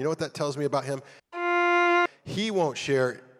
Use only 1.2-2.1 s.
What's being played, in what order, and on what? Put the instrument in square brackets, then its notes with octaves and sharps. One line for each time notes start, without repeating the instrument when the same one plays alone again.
[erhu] F4